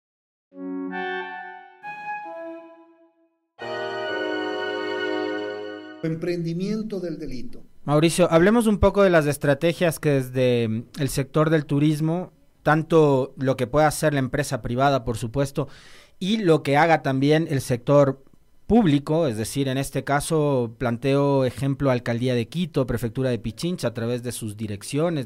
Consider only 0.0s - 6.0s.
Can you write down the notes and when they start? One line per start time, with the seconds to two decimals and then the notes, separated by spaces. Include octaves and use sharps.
0.54 F#3 C#4
0.92 F#4 F#5 G5 A5
1.84 G#5
2.24 E4
3.62 A#2 G4 D#5 F#6
4.08 G#2 F#3 D#4 F#4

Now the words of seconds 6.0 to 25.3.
emprendimiento del delito. Mauricio, hablemos un poco de las estrategias que desde mm, el sector del turismo, tanto lo que puede hacer la empresa privada, por supuesto, y lo que haga también el sector público, es decir, en este caso planteo ejemplo Alcaldía de Quito, Prefectura de Pichincha, a través de sus direcciones,